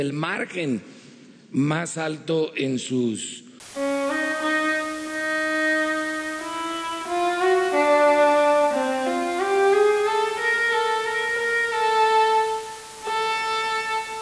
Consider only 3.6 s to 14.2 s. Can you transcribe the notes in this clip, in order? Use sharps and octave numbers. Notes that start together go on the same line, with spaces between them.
C#4
D#4
D#4
D#4
E4
F4
F#4
D4
C4
F4
G4
G#4
A4
A#4
A4
A#4
A#4
A4
A4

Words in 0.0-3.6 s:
el margen más alto en sus,